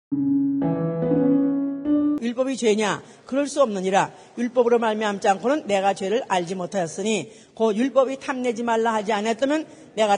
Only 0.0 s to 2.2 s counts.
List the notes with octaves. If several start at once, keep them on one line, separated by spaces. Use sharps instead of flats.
C#3
E3
B3
C#4
D4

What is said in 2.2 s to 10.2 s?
율법이 죄냐? 그럴 수 없느니라. 율법으로 말미암지 않고는 내가 죄를 알지 못하였으니 곧 율법이 탐내지 말라 하지 않았다면 내가